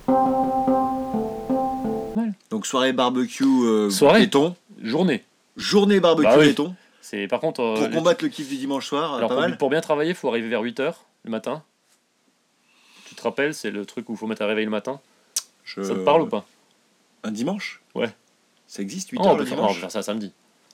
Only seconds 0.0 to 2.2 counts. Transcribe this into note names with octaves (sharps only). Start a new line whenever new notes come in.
C4
C4
C4
C4
A3
C4
A3